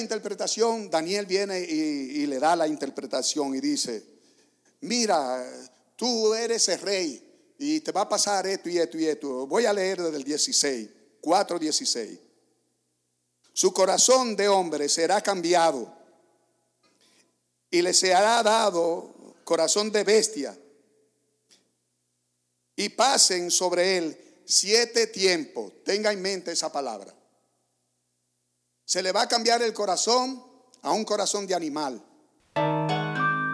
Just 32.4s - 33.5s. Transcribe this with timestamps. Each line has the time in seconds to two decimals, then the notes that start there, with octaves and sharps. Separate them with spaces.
32.56 D#3 D5 E5 A5
32.89 G#3 F#5 C#6
33.15 C4 D6 G6